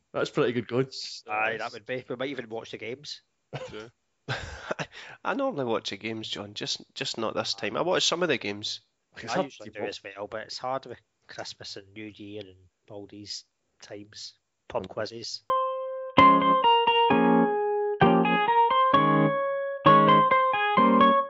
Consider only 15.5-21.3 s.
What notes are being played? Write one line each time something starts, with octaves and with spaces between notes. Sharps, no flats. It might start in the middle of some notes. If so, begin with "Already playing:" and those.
Already playing: C5 C6
F3 G#3 C#4 C5 C6
C5 C6
A#4 A#5
A#4 A#5
F3 A#3 C#4 G#4 G#5
F3 A#3 C#4 G4 G5
G#4 G#5
A#4 A#5
C5 C6
D#3 G#3 C#4 C#5 C#6
D#3 G#3 C#4 C#5 C#6
C5 C6
C5 C6
G#4 G#5
G3 A#3 C#4 C5 C6
C#5 C#6